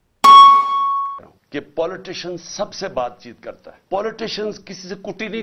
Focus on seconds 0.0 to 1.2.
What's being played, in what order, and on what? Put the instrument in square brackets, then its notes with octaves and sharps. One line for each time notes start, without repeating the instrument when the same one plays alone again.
[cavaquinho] C#6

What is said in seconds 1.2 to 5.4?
رہا ہوں کہ پالیٹیشن سب سے بات چیت کرتا ہے۔ پولیٹیشن کسی سے کٹی نہیں